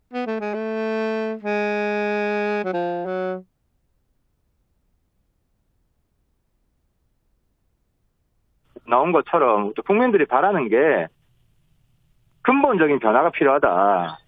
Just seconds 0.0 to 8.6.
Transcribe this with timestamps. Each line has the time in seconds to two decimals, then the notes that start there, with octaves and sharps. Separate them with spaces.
0.13 B3
0.26 A3
0.40 G#3
0.54 A3
1.43 G#3
2.64 F#3
2.73 F3
3.06 F#3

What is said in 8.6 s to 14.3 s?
나온 것처럼 또 국민들이 바라는 게 근본적인 변화가 필요하다.